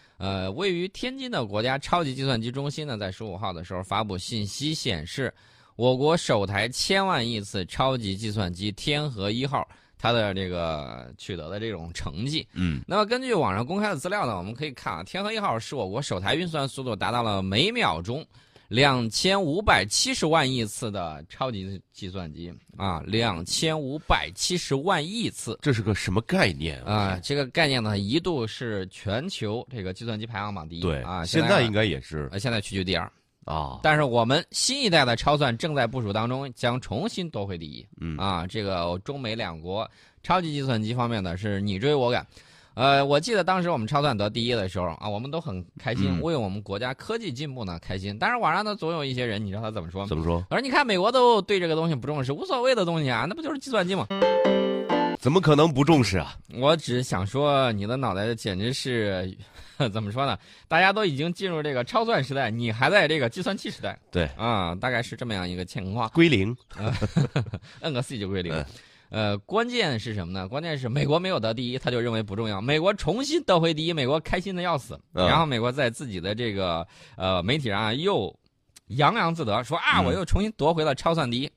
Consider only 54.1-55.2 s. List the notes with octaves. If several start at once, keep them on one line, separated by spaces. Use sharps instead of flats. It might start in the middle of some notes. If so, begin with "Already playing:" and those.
Already playing: G3
A4 C5
G3 C4
F3 B3 D4